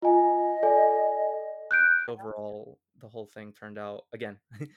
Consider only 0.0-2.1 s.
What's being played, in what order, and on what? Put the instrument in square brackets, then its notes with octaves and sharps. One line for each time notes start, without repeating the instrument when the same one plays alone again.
[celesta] F4 G#5 [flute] D#5
[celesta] A4 D5 G#5
F#6 G6 D7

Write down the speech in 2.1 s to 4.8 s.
overall the whole thing turned out again,